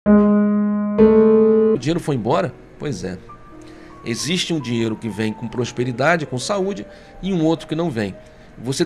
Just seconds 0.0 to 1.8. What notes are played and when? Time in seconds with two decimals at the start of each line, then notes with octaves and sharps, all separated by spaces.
0.06 G#3
0.98 A3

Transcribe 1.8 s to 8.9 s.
o dinheiro foi embora? Pois é. Existe um dinheiro que vem com prosperidade, com saúde, e um outro que não vem. Você